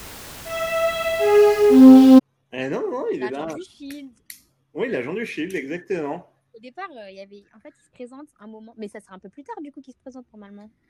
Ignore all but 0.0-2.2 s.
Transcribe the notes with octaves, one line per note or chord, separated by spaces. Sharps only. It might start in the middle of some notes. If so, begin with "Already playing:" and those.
E5
G#4
C4